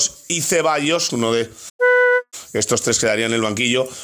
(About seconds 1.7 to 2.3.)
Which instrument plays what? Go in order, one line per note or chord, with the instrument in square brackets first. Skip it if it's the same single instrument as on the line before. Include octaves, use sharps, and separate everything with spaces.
[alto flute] B4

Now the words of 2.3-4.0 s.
estos tres quedarían en el banquillo